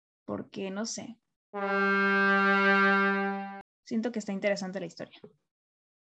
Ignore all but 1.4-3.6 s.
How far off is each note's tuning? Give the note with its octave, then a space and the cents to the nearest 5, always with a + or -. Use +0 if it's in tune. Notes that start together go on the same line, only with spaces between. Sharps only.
G3 +10